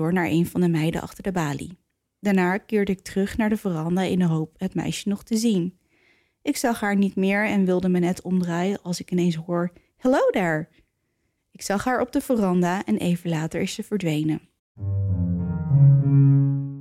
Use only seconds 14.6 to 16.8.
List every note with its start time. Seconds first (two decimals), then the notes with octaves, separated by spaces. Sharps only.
14.77 G2
15.08 F2
15.38 D#3
15.68 C#3
15.99 C#3